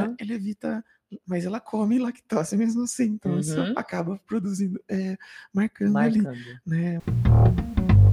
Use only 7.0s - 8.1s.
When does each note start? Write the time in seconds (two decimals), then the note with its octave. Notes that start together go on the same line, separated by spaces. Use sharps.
7.08 A#1
7.25 D1
7.45 F2
7.58 A#3
7.77 F#3
7.89 G1